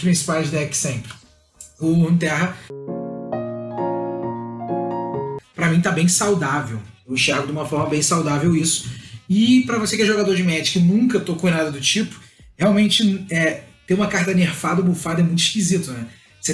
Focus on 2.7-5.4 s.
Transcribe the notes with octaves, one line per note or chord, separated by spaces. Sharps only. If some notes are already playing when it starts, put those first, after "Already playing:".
Already playing: C#3
F3 A#3 C#4 F4
A#2 D#5
G#5
F3 C#4 F4 A#5
A#2 A#5
F5
F3 C#4 F4 G#5
A#5
C#3 A#5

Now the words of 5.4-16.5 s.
para mim, tá bem saudável. Eu enxergo de uma forma bem saudável isso. E para você que é jogador de Magic e nunca tocou em nada do tipo, realmente é, ter uma carta nerfada ou bufada é muito esquisito, né? Você